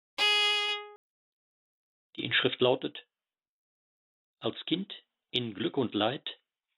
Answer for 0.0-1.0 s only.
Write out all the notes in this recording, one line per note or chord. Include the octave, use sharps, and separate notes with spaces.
G#4